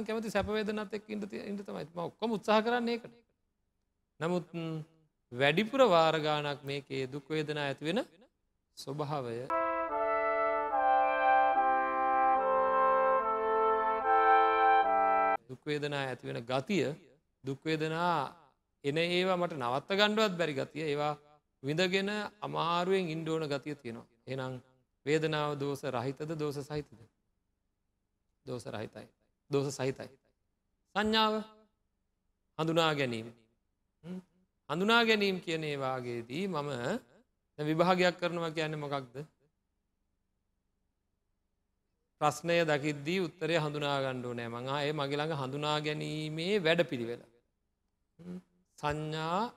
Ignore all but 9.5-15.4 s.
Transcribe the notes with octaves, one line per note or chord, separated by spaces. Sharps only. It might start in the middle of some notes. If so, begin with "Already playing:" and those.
Already playing: E4 C5 E5
D4 A4 E5
D4 C5 E5 G5
C4 E4 G4 C5 G5
G3 C4 A4 C5
A3 C4 A4
E4 A4 C5 G5
G3 D4 A4 E5 G5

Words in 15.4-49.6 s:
දුක්වේදනා ඇතිවෙන ගතිය දුක්වේදනා එන ඒවා මට නවත්ත ගණ්ඩුවත් බැරි ගතිය ඒවා විඳගෙන අමාරුවෙන් ඉන්ඩෝන ගතිය තියෙනවා. එනම් වේදනාව දෝස රහිතද දෝස සහිතද. දෝස රහිතයි. දෝස සහිතයි. සංඥාව හඳුනා ගැනීම. හඳුනා ගැනීම් කියන ඒවාගේදී මම විභාගයක් කරනවා කියන්න මොකක්ද. ප්‍රශ්නය දකිද්දී උත්තරය හඳුනා ගණ්ඩුව නෑ මඟ ඒ මගේළඟ හඳුනා ගැනීමේ වැඩ පිළිවෙල. සංඥා